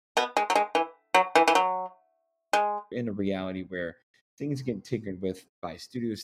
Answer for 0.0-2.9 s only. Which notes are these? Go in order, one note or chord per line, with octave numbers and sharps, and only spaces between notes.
B2 B3
G#3
F#3
G#3
E3
F#3
E3
E3
F#3
G#3